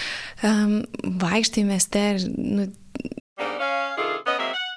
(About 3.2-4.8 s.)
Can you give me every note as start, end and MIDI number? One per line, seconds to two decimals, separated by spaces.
3.38 3.56 44
3.38 3.56 55
3.38 3.56 58
3.38 3.56 59
3.38 3.56 62
3.38 3.56 63
3.59 3.92 61
3.59 3.92 77
3.97 4.15 48
3.97 4.15 51
3.97 4.15 62
3.97 4.15 65
3.97 4.15 68
3.97 4.15 69
4.26 4.34 59
4.26 4.34 61
4.26 4.34 75
4.38 4.49 54
4.38 4.49 56
4.38 4.49 58
4.38 4.49 60
4.38 4.49 76
4.54 4.71 78